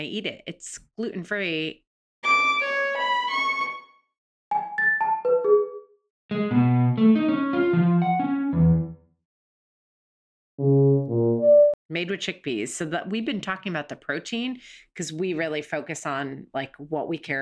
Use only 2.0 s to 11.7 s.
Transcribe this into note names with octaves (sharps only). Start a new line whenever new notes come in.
D6
C#5
B5
C#6
G#5
A6
A5
B4
G#4
G#3
B2
A3
D#4
C#4
F4
F3
F#5
C#4
E2
C#3
A#2
D5